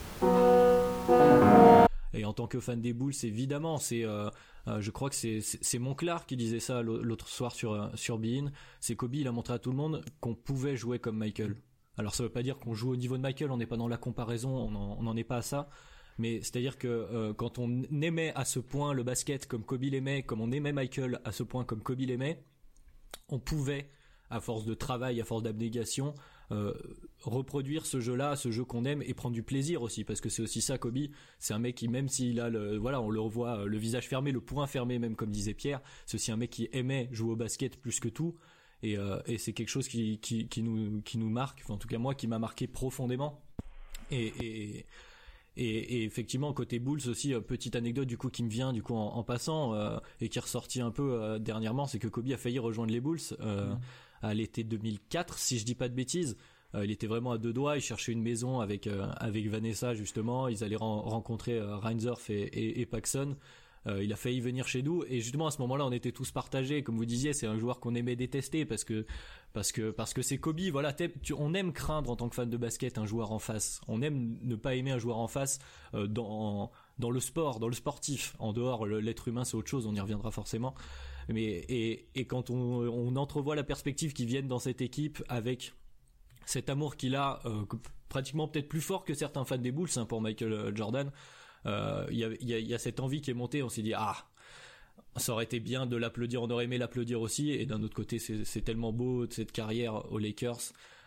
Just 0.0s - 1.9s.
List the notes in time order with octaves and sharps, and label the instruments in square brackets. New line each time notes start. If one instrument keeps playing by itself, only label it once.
[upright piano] F#3 [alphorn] B3
[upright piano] F3 [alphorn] B3
[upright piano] D3
B2
G#2
[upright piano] F#2 [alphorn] A#3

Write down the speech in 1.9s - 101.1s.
Et en tant que fan des Bulls, évidemment, c'est, euh, je crois que c'est c'est Monclar qui disait ça l'autre soir sur sur. C'est Kobe, il a montré à tout le monde qu'on pouvait jouer comme Michael. Alors ça veut pas dire qu'on joue au niveau de Michael, on n'est pas dans la comparaison, on n'en est pas à ça. Mais c'est-à-dire que euh, quand on aimait à ce point le basket comme Kobe l'aimait, comme on aimait Michael à ce point comme Kobe l'aimait, on pouvait, à force de travail, à force d'abnégation, euh, reproduire ce jeu-là, ce jeu qu'on aime et prendre du plaisir aussi, parce que c'est aussi ça Kobe. C'est un mec qui même s'il a le, voilà, on le revoit euh, le visage fermé, le poing fermé, même comme disait Pierre, c'est aussi un mec qui aimait jouer au basket plus que tout. Et, euh, et c'est quelque chose qui, qui, qui, nous, qui nous marque, enfin, en tout cas moi, qui m'a marqué profondément. Et, et, et, et, effectivement, côté Bulls aussi, euh, petite anecdote du coup qui me vient du coup en, en passant euh, et qui est ressortie un peu euh, dernièrement, c'est que Kobe a failli rejoindre les Bulls euh, à l'été 2004, si je dis pas de bêtises. il était vraiment à deux doigts. Il cherchait une maison avec avec Vanessa justement. Ils allaient rencontrer Reinsdorf et, et, et Paxson. Euh, il a failli venir chez nous et justement à ce moment-là, on était tous partagés. Comme vous disiez, c'est un joueur qu'on aimait détester parce que parce que parce que c'est Kobe. Voilà, on aime craindre en tant que fan de basket un joueur en face. On aime ne pas aimer un joueur en face euh, dans dans le sport, dans le sportif. En dehors, l'être humain, c'est autre chose. On y reviendra forcément. Mais et et quand on on entrevoit la perspective qui viennent dans cette équipe avec cet amour qu'il a, euh, pratiquement peut-être plus fort que certains fans des Bulls hein, pour Michael euh, Jordan. Euh, il y, a, y, a, y, a, cette envie qui est montée. On s'est dit ah, ça aurait été bien de l'applaudir. On aurait aimé l'applaudir aussi. Et d'un autre côté, c'est tellement beau cette carrière aux Lakers.